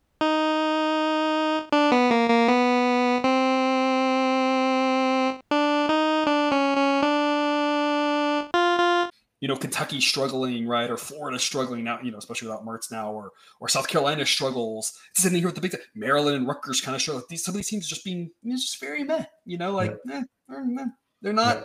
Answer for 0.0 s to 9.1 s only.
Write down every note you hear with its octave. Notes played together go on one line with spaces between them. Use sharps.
D#4
D4
B3
A#3
A#3
B3
C4
D4
D#4
D4
C#4
C#4
D4
F4
F4